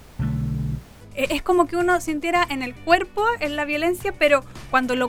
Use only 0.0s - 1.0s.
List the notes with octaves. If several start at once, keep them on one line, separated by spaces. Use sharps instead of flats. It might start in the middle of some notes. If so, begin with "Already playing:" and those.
B1 D3 A3